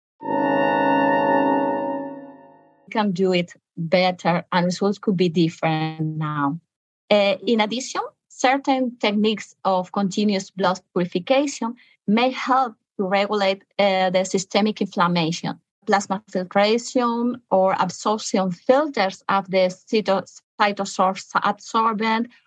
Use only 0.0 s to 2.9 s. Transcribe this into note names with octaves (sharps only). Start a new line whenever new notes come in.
G#1 C#3 C#4 B4 A5 A#5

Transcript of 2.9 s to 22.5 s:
can do it better, and results could be different now. Uh, in addition, certain techniques of continuous blood purification may help to regulate uh, the systemic inflammation plasma filtration or absorption filters of the CytoSorb absorbent